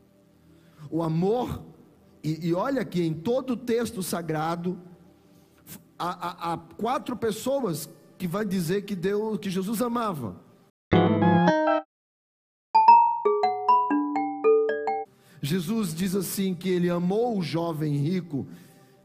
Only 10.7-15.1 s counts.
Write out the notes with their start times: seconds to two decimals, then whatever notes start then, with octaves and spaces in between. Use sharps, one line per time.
10.93 G#2 E3 F3 G#3 F#4
11.07 A3
11.22 F3 G#5
11.48 D#4
11.67 E5 G5
12.75 A5
12.88 A#5
13.25 G#4
13.43 F#5
13.69 B5
13.91 D4
14.16 G5
14.44 A4
14.69 D5
14.87 G5